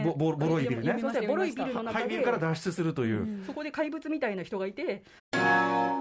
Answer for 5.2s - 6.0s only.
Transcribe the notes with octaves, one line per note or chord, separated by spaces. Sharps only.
A#2 F#3 C#4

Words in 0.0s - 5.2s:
ボボボロいビルね。ボロいビルの中でハイビルから脱出するという、そこで怪物みたいな人がいて、